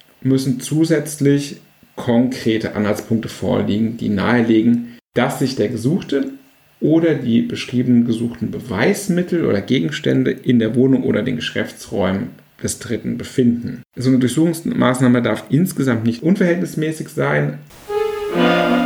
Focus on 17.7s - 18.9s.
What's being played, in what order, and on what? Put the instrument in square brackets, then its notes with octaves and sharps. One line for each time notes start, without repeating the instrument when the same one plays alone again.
[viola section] G#4 A4
F3 B3 C#4 D4 D#5 F5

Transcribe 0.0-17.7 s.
müssen zusätzlich konkrete Anhaltspunkte vorliegen, die nahelegen, dass sich der Gesuchte oder die beschriebenen gesuchten Beweismittel oder Gegenstände in der Wohnung oder den Geschäftsräumen des Dritten befinden. So eine Durchsuchungsmaßnahme darf insgesamt nicht unverhältnismäßig sein.